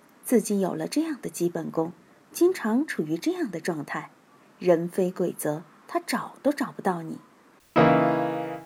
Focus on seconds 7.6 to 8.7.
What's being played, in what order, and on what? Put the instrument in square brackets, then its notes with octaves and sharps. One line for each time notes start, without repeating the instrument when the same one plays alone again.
[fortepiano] C#3 E3 A#3 D#4 E4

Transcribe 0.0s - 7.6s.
自己有了这样的基本功，经常处于这样的状态，人非鬼则，他找都找不到你。